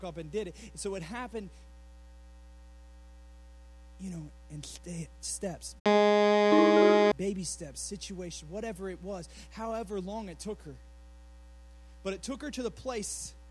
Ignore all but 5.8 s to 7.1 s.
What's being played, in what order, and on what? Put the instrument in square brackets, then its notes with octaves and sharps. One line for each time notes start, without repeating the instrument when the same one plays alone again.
[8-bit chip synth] G#3
[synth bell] D#4
E4
G#4
F#4